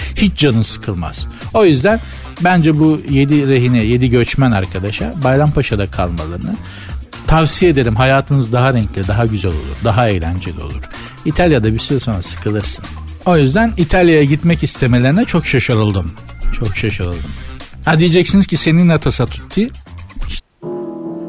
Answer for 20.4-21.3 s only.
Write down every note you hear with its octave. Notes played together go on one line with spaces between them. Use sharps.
E3 G#3 B3 D4 F4 G#4
E4
F3 A3 D4